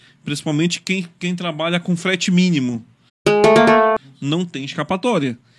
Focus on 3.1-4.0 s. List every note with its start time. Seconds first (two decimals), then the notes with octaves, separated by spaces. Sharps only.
3.26 G#3
3.44 A3
3.56 A#3
3.67 A3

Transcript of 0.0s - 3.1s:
principalmente quem, quem trabalha com frete mínimo,